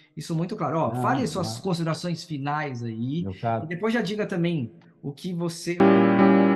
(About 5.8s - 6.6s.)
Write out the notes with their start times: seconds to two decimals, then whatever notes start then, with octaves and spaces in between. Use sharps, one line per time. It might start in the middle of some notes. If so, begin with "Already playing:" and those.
Already playing: A#2 G3 C#4 E4 G4
5.95 A#2
6.19 G3 C#4 E4 G4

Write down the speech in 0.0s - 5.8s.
isso muito claro. Ó, ah, fale suas considerações finais aí. E depois já diga também o que você.